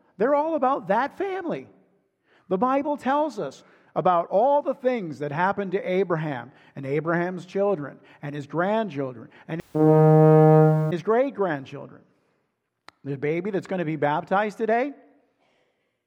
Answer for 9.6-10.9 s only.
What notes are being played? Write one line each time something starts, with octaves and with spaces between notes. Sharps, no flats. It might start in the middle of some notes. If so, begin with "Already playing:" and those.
D#3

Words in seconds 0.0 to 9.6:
they're all about that family. The Bible tells us about all the things that happened to Abraham and Abraham's children and his grandchildren and